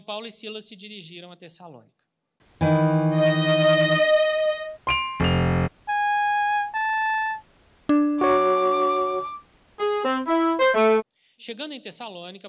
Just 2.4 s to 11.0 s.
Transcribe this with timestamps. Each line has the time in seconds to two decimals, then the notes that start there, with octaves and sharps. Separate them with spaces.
2.61 D#3 E3
3.17 D#5
4.87 C6 D7 F7
5.20 F1 F7
5.89 G#5
6.74 A5
7.89 D4
8.21 F#4 C#5 D6
9.79 G#4
10.03 C4
10.27 E4
10.59 C5
10.74 A3